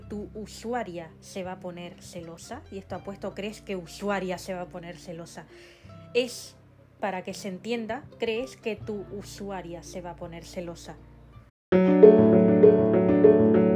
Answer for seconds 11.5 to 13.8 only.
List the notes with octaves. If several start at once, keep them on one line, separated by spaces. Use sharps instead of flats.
F#3
D4
A3
A2
F#3
D4
A3
A2
F#3
D4
A3
A2
F#3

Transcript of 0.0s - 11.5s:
tu usuaria se va a poner celosa? Y esto apuesto, ¿crees que usuaria se va a poner celosa? Es, para que se entienda, ¿crees que tu usuaria se va a poner celosa?